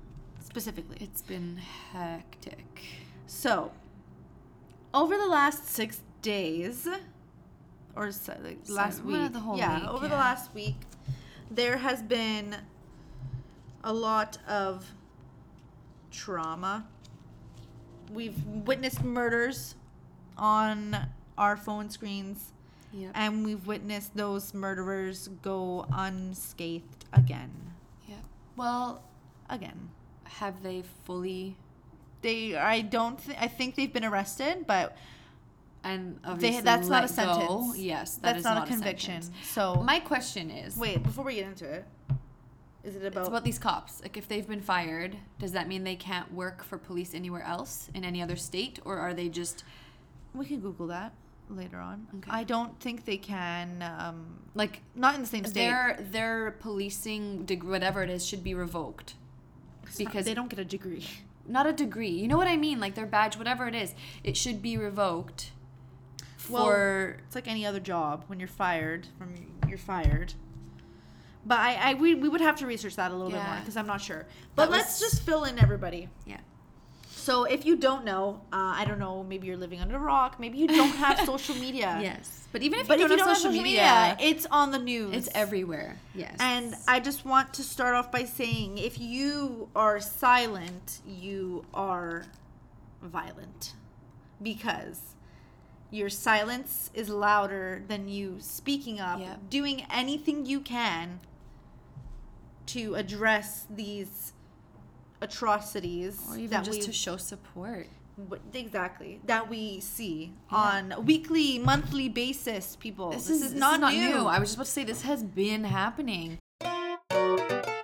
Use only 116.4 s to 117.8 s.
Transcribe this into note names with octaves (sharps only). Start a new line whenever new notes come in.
E4 F4
F#3 A#4 D5
E4 A#4
G3 B3
A4 F5